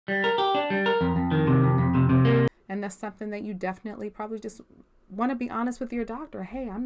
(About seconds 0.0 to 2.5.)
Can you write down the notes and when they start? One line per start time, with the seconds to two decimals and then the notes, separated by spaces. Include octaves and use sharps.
0.08 G3
0.24 A#4
0.38 G4
0.55 D4
0.70 G3
0.86 A#4
1.01 F2
1.16 F2
1.31 D#3
1.47 C3
1.63 F2
1.78 F2
1.94 C3
2.09 C3
2.25 A#3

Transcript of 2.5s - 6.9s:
And that's something that you definitely probably just want to be honest with your doctor. Hey, I'm